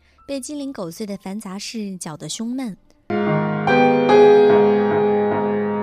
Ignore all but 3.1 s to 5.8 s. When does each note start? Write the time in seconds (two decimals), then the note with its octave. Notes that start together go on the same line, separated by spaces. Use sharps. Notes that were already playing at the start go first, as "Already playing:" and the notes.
Already playing: G#2 F4 F5
3.27 D#3
3.67 B3 G4 G5
4.09 B3 G#4 G#5
4.50 G#2
4.91 G#2
5.31 G#2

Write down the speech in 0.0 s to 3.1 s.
被鸡零狗碎的繁杂事搅得胸闷；